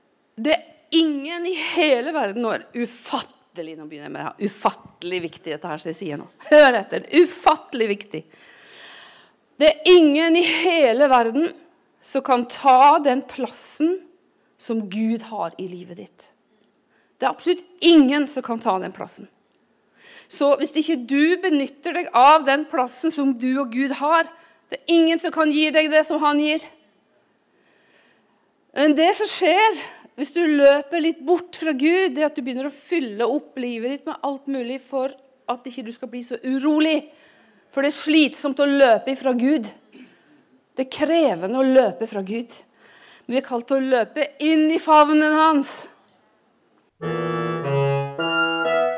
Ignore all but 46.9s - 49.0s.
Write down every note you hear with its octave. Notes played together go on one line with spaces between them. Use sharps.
E2 A#2 E3 A4
C#3
E3 F6
B3 E5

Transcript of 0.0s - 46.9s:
det er ingen i hele verden nå er ufattelig Nå begynner jeg med det ufattelig viktig, dette her som jeg sier nå. Hør etter. Ufattelig viktig. Det er ingen i hele verden som kan ta den plassen som Gud har i livet ditt. Det er absolutt ingen som kan ta den plassen. Så hvis ikke du benytter deg av den plassen som du og Gud har, det er ingen som kan gi deg det som han gir. Men det som skjer hvis du løper litt bort fra Gud, det er at du begynner å fylle opp livet ditt med alt mulig for at ikke du skal bli så urolig. For det er slitsomt å løpe ifra Gud. Det er krevende å løpe fra Gud. Men vi er kalt til å løpe inn i favnen hans.